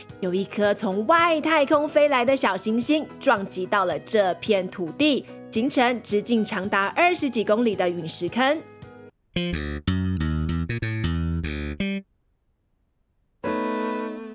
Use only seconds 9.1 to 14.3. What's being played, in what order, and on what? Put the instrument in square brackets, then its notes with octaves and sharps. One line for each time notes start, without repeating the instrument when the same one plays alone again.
[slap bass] F3
D2
F#2
D#2
E2
A#2
A2
E2
D2
G3
[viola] A3 B3 [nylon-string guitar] D#4 C#5 [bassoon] B4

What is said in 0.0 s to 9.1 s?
有一颗从外太空飞来的小行星撞击到了这片土地，形成直径长达二十几公里的陨石坑。